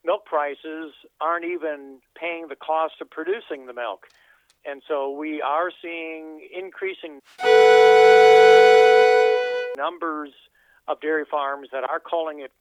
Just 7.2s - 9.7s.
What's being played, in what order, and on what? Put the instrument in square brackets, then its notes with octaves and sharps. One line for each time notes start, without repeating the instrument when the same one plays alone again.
[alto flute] A4 [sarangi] B4 [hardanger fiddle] F#5